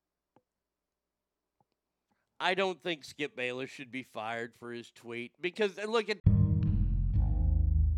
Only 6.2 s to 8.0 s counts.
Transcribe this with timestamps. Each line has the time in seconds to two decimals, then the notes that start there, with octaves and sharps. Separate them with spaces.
6.26 F2 G#2 D#3 G3
6.67 F1
7.14 G#1 D#2